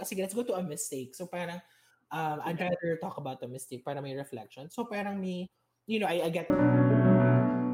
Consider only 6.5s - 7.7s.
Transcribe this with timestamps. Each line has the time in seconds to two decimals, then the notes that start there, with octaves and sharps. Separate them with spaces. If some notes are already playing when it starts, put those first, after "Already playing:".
Already playing: F#3 D4
6.58 B2
6.74 C#4
6.90 A3
7.05 F#3
7.20 B2
7.36 B2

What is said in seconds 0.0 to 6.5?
Oh, sige, let's go to a mistake. So parang um, I'd rather talk about the mistake para may reflection. So parang may you know, I, I get